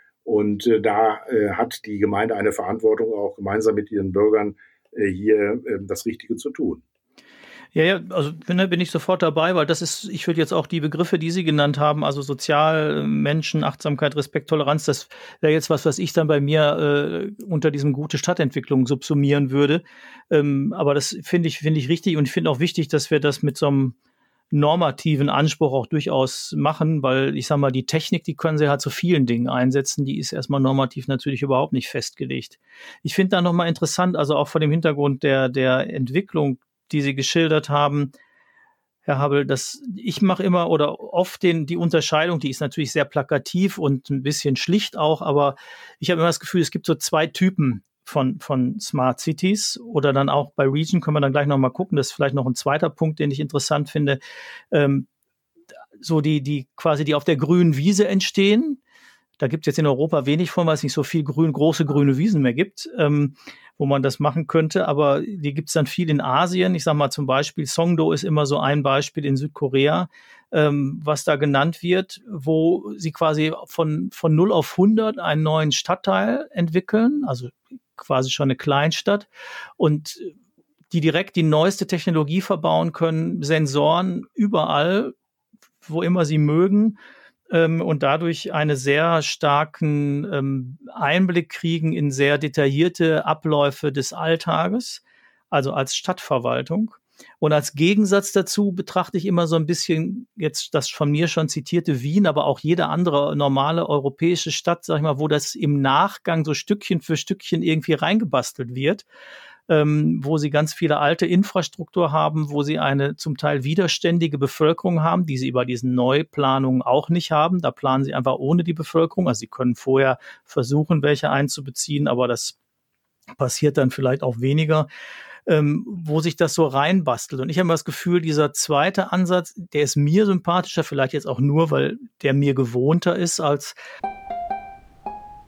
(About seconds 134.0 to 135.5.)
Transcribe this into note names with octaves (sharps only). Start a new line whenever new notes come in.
G5
F5
G5
G#5